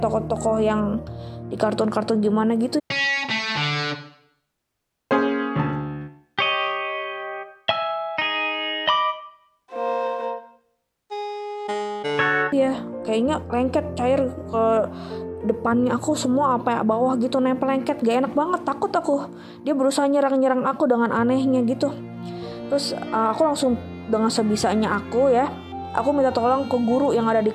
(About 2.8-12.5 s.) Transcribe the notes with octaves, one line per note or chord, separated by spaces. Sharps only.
C#4
A3
D3
A#3 C#4 G#4 C5 G#5
D2 A5
G4 C#5 D#5
E5 G#5 E6
D#4 G#4
D#5 B5 D6
A#3 C5
G#4
G#3
D3
F#4 A4 C#5